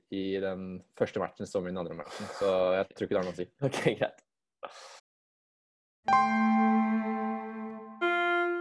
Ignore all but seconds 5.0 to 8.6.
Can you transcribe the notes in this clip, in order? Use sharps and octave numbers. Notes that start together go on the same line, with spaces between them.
A3 G5 C6
F4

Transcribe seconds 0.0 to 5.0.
i den første matchen som i den andre matchen, så jeg tror ikke det har noe å si. Ok, greit.